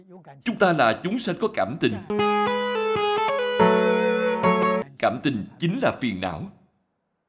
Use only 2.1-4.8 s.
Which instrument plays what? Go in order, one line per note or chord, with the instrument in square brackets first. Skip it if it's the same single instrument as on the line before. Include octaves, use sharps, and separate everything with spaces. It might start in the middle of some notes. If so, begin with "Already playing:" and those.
Already playing: [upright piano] G#3
[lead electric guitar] G#4
B4
A4
G#4
A4
C#5
B4
[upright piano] F#3 A3
[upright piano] F#3 A3 [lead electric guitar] C#5
[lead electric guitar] C#5